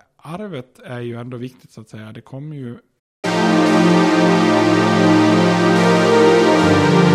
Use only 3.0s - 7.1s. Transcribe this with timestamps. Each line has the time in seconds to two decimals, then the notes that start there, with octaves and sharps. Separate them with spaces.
3.24 A2 F3 D#4 G4
3.66 D#4 G4
5.76 G4 A#4
6.59 G2 D3 F3 G4 A#4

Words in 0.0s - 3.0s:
arvet är ju ändå viktigt så att säga. Det kommer ju